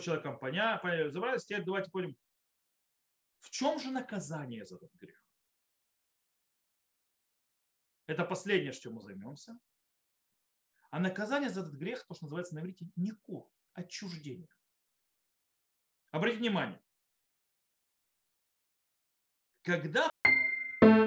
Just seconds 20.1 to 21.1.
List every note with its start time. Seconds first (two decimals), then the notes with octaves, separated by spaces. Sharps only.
20.25 C7
20.82 A3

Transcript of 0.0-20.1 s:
человеком, поня, разобрались. Теперь давайте пойдем. В чем же наказание за этот грех? Это последнее, чем мы займемся. А наказание за этот грех, то, что называется на иврите нико, отчуждение. Обратите внимание. Когда